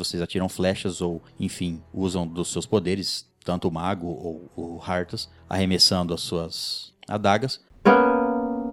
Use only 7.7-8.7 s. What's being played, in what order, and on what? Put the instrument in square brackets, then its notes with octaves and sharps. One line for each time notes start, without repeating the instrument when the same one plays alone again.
[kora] A#3 B3 C#4 C#5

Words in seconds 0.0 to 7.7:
Vocês atiram flechas ou, enfim, usam dos seus poderes, tanto o mago ou o Hartas, arremessando as suas adagas.